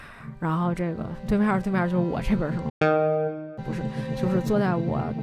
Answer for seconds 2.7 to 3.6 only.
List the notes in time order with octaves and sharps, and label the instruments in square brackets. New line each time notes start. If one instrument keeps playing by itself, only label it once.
[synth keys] D#3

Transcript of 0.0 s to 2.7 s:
然后这个对面对面就是我这边是吗？